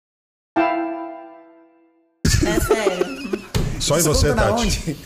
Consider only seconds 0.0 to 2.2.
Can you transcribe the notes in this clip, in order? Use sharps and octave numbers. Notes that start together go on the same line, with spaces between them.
E4 F5 G5 A5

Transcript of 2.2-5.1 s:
É sério. Só em você, Tati. onde?